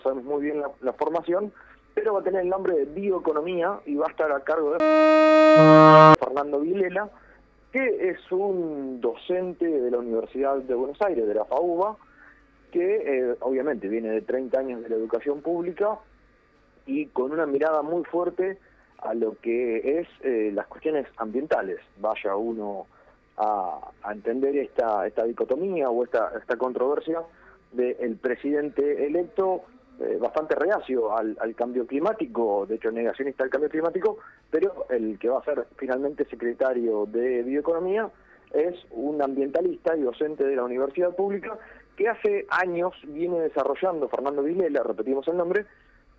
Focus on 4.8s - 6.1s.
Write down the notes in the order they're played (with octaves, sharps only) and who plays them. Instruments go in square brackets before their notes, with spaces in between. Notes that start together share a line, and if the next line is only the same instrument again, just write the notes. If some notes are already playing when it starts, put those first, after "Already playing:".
Already playing: [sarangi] D#4
[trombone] D#3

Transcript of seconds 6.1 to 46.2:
Fernando Vilela, que es un docente de la Universidad de Buenos Aires, de la FAUBA, que eh, obviamente viene de 30 años de la educación pública y con una mirada muy fuerte a lo que es eh, las cuestiones ambientales. Vaya uno a, entender esta, esta dicotomía o esta, esta controversia del presidente electo eh, bastante reacio al, cambio climático, de hecho negacionista al cambio climático, pero el que va a ser finalmente secretario de Bioeconomía es un ambientalista y docente de la universidad pública que hace años viene desarrollando, Fernando Vilela, repetimos el nombre,